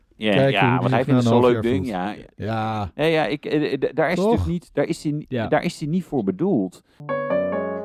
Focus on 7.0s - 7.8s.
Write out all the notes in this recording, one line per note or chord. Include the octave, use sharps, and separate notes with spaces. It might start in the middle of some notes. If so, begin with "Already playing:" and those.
Already playing: D3
B3 C#5
F#2 D5
G#3 C#5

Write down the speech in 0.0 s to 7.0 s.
ja, Kijken want hij vindt het na een zo'n half leuk jaar ding. voelt. Ja, Ja, ja, ja ik, eh, daar is natuurlijk niet, daar is hij, Ja. daar is hij niet voor bedoeld.